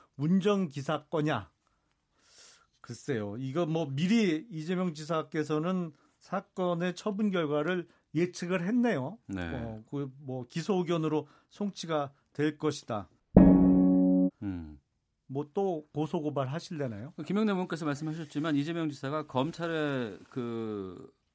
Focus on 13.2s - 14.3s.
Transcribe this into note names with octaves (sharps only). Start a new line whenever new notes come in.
F#3 C4 C#4